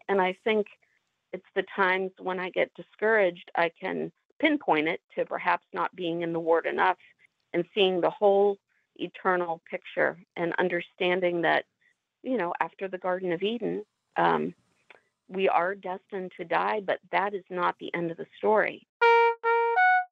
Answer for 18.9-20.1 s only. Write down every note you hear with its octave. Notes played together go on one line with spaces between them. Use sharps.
A#4
A#4
F#5